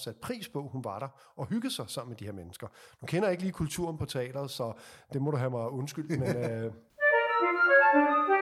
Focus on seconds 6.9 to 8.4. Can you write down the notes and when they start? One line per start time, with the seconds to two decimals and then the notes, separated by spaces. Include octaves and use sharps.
6.98 D5
7.12 A#4
7.28 E6
7.41 F4
7.54 F6
7.68 C#5
7.80 A5
7.93 D4
8.07 D#6
8.27 G4